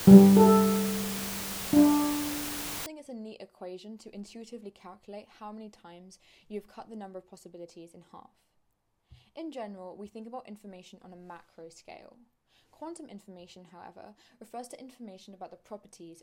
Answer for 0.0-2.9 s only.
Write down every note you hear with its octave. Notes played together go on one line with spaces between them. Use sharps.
G3
A4
D4